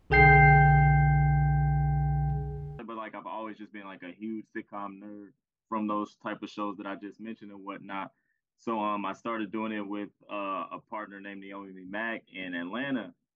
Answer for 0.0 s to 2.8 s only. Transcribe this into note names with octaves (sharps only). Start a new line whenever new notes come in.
B1 D3 G#4 G5 G6 C7